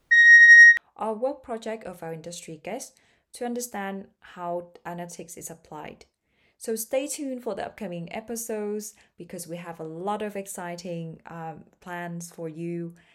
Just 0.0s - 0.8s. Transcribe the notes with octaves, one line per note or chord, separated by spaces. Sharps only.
A#6